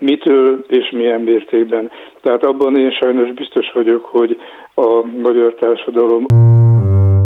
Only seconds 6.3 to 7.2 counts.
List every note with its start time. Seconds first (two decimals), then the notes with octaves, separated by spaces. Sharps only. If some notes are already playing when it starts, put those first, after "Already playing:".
Already playing: A#2
6.79 G2